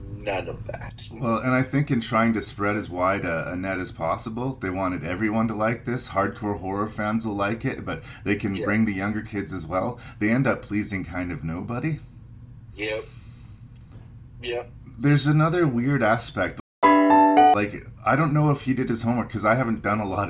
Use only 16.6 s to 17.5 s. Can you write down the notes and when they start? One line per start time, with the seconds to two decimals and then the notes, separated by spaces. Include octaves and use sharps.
16.83 D4 G4 B4 E5 B5
17.10 A5
17.37 A4 F#5